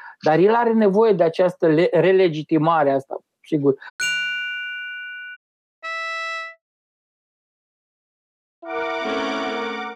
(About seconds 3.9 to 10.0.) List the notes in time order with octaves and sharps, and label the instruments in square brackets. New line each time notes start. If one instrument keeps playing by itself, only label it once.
[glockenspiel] F#6 D7 F7
[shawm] E5
[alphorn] E4 [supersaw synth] A#4 F#5 D6
[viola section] A3 C4 C#4